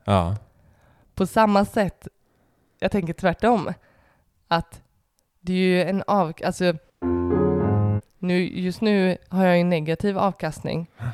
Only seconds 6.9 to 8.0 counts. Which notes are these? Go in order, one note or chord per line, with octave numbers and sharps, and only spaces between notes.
F2 F4
D3 F#3 G#4
G#2